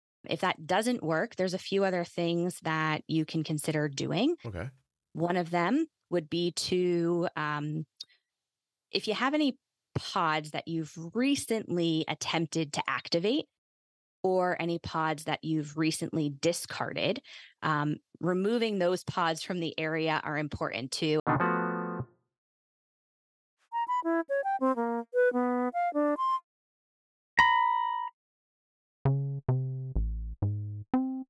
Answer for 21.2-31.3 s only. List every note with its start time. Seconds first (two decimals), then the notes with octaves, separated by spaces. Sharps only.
21.27 B2 D3 D#3 D4 D#4
21.40 F3 A3 B3 F#4
23.73 A#5
23.88 B5
24.04 E4
24.29 C#5
24.44 G5
24.60 C4
24.76 A#3
25.14 B4
25.33 B3
25.73 F5
25.94 D4
26.17 C6
27.39 A#5 B5
29.05 C#3
29.49 C3
29.96 A1
30.42 G#2
30.94 C4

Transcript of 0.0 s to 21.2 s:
If that doesn't work, there's a few other things that you can consider doing. Okay. One of them would be to, um, if you have any pods that you've recently attempted to activate, or any pods that you've recently discarded, um, removing those pods from the area are important too.